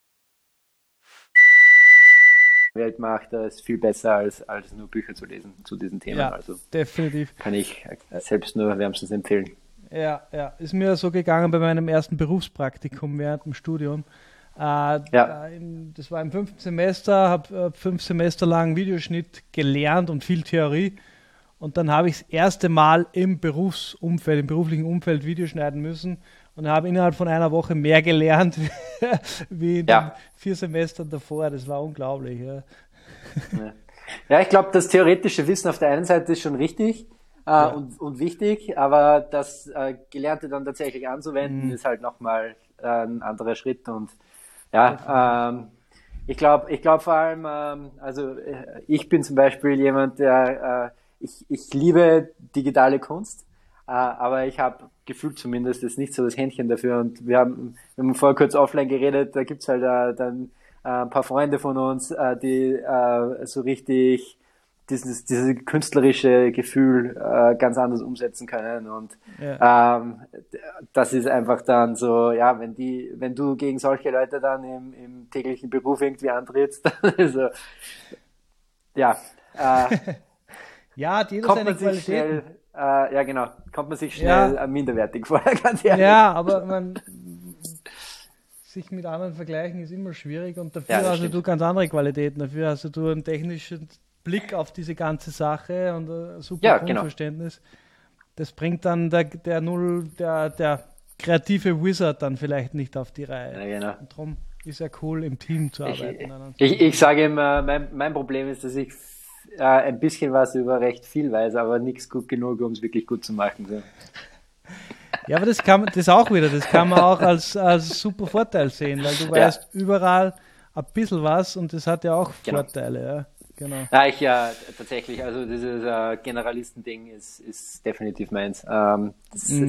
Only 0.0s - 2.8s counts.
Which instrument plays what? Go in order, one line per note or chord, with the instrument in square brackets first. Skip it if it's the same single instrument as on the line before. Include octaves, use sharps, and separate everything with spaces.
[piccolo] B6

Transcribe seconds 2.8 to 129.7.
Welt macht, das ist viel besser als, als nur Bücher zu lesen zu diesen Themen. Ja, also definitiv. Kann ich selbst nur wärmstens empfehlen. Ja, ja, ist mir so gegangen bei meinem ersten Berufspraktikum während dem Studium. Äh, ja. Das war im fünften Semester, habe äh, fünf Semester lang Videoschnitt gelernt und viel Theorie. Und dann habe ich das erste Mal im Berufsumfeld, im beruflichen Umfeld Video schneiden müssen und habe innerhalb von einer Woche mehr gelernt wie in ja. den vier Semestern davor. Das war unglaublich. Ja, ja ich glaube, das theoretische Wissen auf der einen Seite ist schon richtig äh, ja. und, und, wichtig, aber das äh, Gelernte dann tatsächlich anzuwenden, mhm. ist halt nochmal äh, ein anderer Schritt. Und ja, ähm, ich glaube, ich glaube vor allem, ähm, also äh, ich bin zum Beispiel jemand, der äh, ich, ich liebe digitale Kunst, äh, aber ich habe gefühlt zumindest jetzt nicht so das Händchen dafür. Und wir haben, wir haben vorher kurz offline geredet, da gibt's halt äh, dann äh, ein paar Freunde von uns, äh, die äh, so richtig dieses, dieses künstlerische Gefühl äh, ganz anders umsetzen können. Und ja. ähm, das ist einfach dann so, ja, wenn die, wenn du gegen solche Leute dann im, im täglichen Beruf irgendwie antrittst, dann ist so, ja, äh, Ja, hat jeder kommt seine man sich schnell, äh, ja genau, kommt man sich schnell ja. minderwertig vor, ganz ehrlich. Ja, aber man, sich mit anderen vergleichen ist immer schwierig und dafür ja, hast stimmt. du ganz andere Qualitäten. Dafür hast du einen technischen Blick auf diese ganze Sache und ein super ja, genau. Grundverständnis. Genau. Das bringt dann der, der Null, der, der kreative Wizard dann vielleicht nicht auf die Reihe. Ja, genau. Und darum ist ja cool, im Team zu arbeiten. Ich, ich, ich sage immer, mein, mein Problem ist, dass ich äh, ein bisschen was über recht viel weiß, aber nichts gut genug, um es wirklich gut zu machen. So. Ja, aber das kann man, das auch wieder, das kann man auch als, als super Vorteil sehen, weil du weißt ja. überall ein bisschen was und das hat ja auch genau. Vorteile, ja. Genau. Ja, ich ja tatsächlich, also dieses äh, Generalisten-Ding ist, ist definitiv meins. Ähm, das mhm.